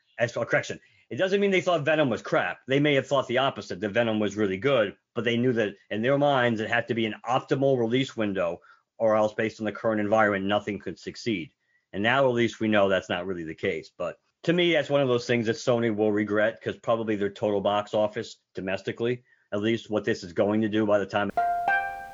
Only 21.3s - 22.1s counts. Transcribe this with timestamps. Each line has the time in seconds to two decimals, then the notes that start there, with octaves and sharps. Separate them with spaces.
21.37 F5
21.68 G5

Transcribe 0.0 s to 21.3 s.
As for correction, it doesn't mean they thought Venom was crap. They may have thought the opposite, that Venom was really good, but they knew that in their minds it had to be an optimal release window, or else based on the current environment, nothing could succeed. And now at least we know that's not really the case. But to me, that's one of those things that Sony will regret because probably their total box office domestically, at least what this is going to do by the time